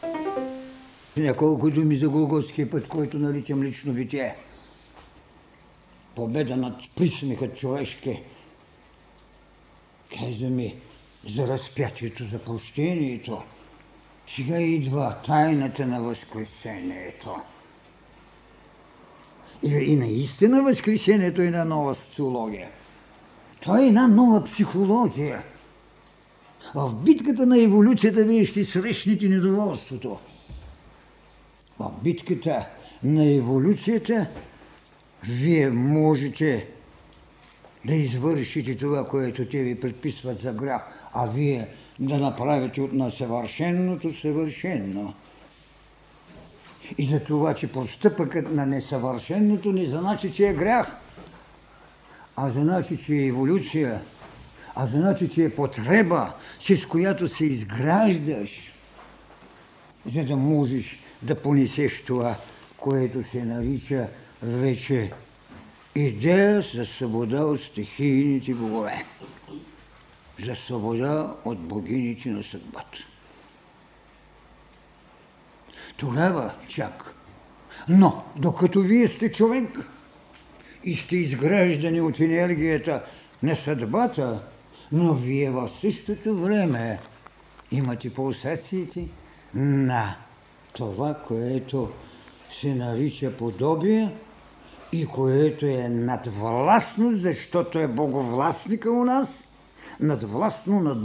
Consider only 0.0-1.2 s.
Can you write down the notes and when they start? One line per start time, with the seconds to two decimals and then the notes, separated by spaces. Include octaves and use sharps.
0.03 E4
0.14 D#4
0.25 G4
0.36 C4